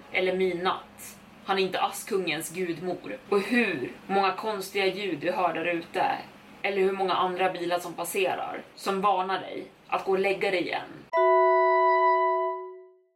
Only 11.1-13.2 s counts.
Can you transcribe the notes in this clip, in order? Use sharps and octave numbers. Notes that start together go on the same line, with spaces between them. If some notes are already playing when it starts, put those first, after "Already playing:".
F#4 E5 B5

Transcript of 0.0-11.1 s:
Eller midnatt. Han är inte Askungens gudmor. Och hur många konstiga ljud du hör där ute. Eller hur många andra bilar som passerar. Som varnar dig att gå och lägga dig igen.